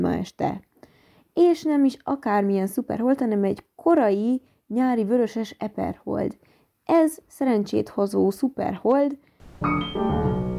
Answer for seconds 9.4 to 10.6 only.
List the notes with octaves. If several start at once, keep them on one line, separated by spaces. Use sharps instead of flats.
F1 D3 D#6 C#7
G7
G3 A3 G4
D#1 D#2
B1